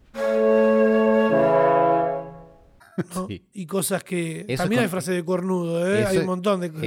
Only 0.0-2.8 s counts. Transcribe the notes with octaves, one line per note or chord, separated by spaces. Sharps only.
A3 C#5
C#3 E3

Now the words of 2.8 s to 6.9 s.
¿no? Sí. Y cosas que. Eso también hay frases de cornudo, ¿eh? Hay un montón de cosas.